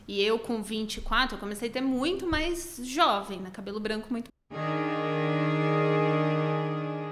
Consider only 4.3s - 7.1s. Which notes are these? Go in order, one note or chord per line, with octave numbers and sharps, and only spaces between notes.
D#3 D4 G#4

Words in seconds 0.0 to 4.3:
e eu com 24, eu comecei a ter muito mais jovem, né? Cabelo branco muito